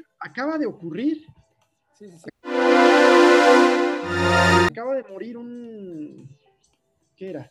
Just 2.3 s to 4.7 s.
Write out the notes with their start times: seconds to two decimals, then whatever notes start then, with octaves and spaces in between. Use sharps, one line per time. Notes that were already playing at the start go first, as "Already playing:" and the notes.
2.42 C4 D4 F4 B4
4.01 F#2 F3 A#5 D#6 F6 A6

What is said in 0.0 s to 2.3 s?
acaba de ocurrir, Sí, sí, sí.